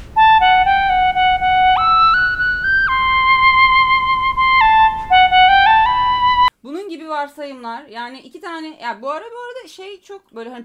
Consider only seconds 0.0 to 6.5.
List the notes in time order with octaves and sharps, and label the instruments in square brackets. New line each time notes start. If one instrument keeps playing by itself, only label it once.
[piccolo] A5
F#5
G5
F#5
F#5
F#5
E6
F#6
F#6
G6
C6
C6
A5
F#5
F#5
G5
A5
B5